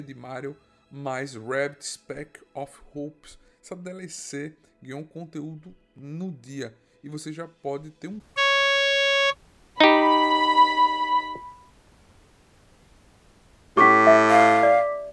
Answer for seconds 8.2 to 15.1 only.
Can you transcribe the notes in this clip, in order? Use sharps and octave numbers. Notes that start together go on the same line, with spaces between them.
C#5
D#4 G4 B5
A2 C#4 G4 D6 B6
E5
F5
D5